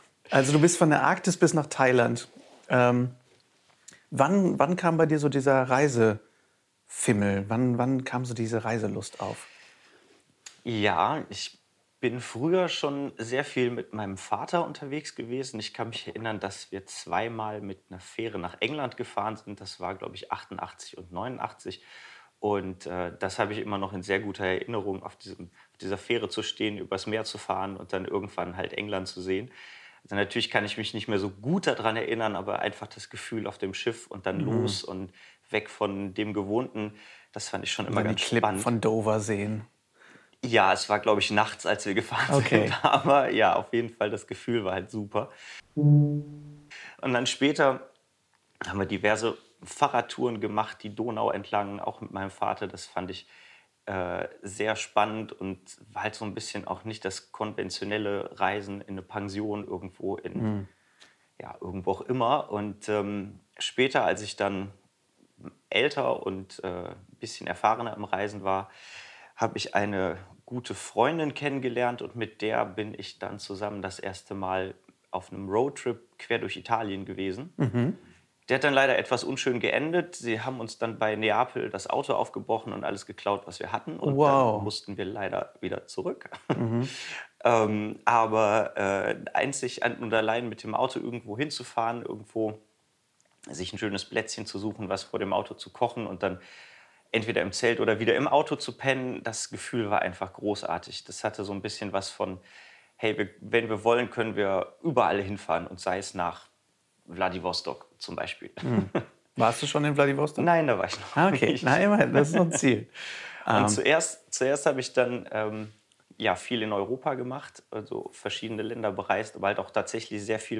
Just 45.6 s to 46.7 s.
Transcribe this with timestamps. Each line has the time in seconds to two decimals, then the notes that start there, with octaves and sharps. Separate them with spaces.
45.77 D3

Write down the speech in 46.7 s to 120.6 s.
Und dann später haben wir diverse Fahrradtouren gemacht, die Donau entlang, auch mit meinem Vater. Das fand ich äh, sehr spannend und war halt so ein bisschen auch nicht das konventionelle Reisen in eine Pension irgendwo in, mhm. ja, irgendwo auch immer. Und ähm, später, als ich dann älter und äh, ein bisschen erfahrener im Reisen war, habe ich eine gute Freundin kennengelernt und mit der bin ich dann zusammen das erste Mal auf einem Roadtrip quer durch Italien gewesen. Mhm. Der hat dann leider etwas unschön geendet. Sie haben uns dann bei Neapel das Auto aufgebrochen und alles geklaut, was wir hatten. Und wow. dann mussten wir leider wieder zurück. Mhm. ähm, aber äh, einzig und allein mit dem Auto irgendwo hinzufahren, irgendwo sich ein schönes Plätzchen zu suchen, was vor dem Auto zu kochen und dann entweder im Zelt oder wieder im Auto zu pennen, das Gefühl war einfach großartig. Das hatte so ein bisschen was von, hey, wir, wenn wir wollen, können wir überall hinfahren und sei es nach Vladivostok zum Beispiel. Hm. Warst du schon in Vladivostok? Nein, da war ich noch ah, okay. nicht. Na, immerhin, das ist noch ein Ziel. Und um. Ähm. zuerst, zuerst habe ich dann ähm, ja, viel in Europa gemacht, also verschiedene Länder bereist, aber halt auch tatsächlich sehr viel